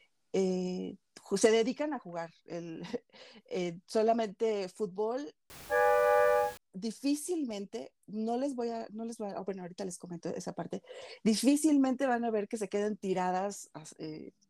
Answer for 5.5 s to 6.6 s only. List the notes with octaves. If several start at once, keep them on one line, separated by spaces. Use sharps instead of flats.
B4 D5 G#5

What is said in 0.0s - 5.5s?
Eh, se dedican a jugar el, solamente fútbol